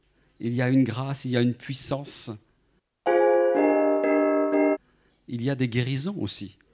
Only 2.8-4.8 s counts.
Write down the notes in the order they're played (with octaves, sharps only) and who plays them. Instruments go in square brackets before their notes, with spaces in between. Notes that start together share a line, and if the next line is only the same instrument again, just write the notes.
[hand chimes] F4 G#4 C5 F5 G#5
D4 G4 A#4 D#5
D4 G4 A#4 D#5
D4 G4 A#4 D#5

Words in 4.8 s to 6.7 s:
il y a des guérisons aussi